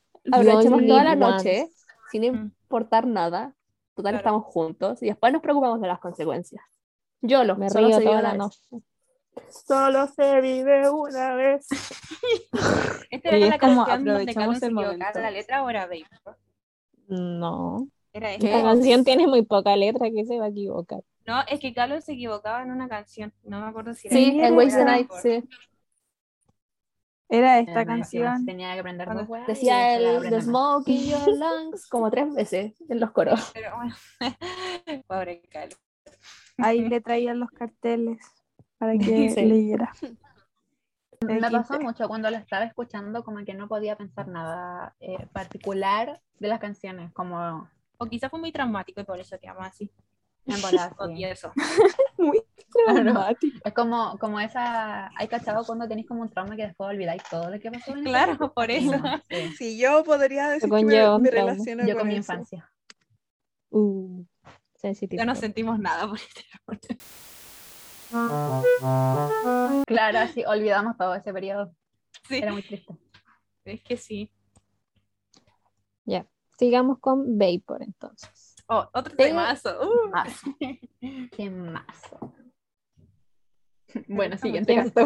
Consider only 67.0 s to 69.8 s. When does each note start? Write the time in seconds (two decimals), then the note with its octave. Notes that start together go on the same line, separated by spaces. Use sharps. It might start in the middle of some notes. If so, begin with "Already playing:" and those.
68.13 A#3
68.29 D3
68.48 C3
68.63 B4
68.80 C3
69.14 D3
69.29 A4
69.44 B3
69.67 C#4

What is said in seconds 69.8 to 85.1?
Claro, así olvidamos todo ese periodo. Sí, Era muy triste. es que sí. Ya. Sigamos con Vapor entonces. Oh, otro temazo. Uh. Más. ¿Qué más? Bueno, siguiente ¿Quién caso.